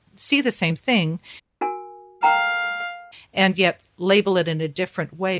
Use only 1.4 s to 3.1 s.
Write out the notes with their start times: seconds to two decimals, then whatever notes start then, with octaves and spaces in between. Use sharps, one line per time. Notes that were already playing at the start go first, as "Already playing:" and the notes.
1.61 F#4 A#4 G#5
2.23 A#4 F5 G5 A#5